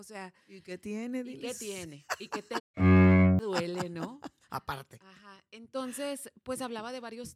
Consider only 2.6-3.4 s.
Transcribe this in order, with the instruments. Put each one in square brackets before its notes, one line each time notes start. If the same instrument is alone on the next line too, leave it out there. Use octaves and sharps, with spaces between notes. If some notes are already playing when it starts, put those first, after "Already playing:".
[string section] F#2